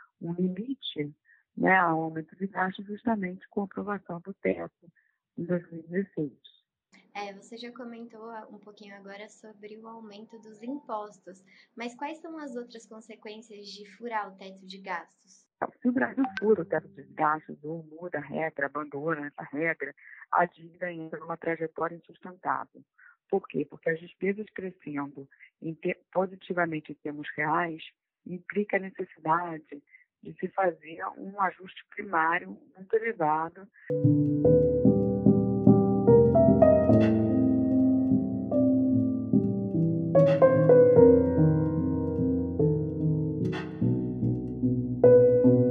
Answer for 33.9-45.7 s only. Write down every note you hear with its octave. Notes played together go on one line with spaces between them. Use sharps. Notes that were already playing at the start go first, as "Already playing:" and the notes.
Already playing: D3 B4
D3
D#2 B4
G3
G3
G3
F1 A#4
E5
G3
D#5
A2 D#5
C4
C4
G3
C4 D5
A2
G3
E3
D#3 C#5
C5
D#3
B4
F2 A#4
D#3
F2
F2
D#3 A4
D#3
F#3
B1
B1
B2
B2 B4
B2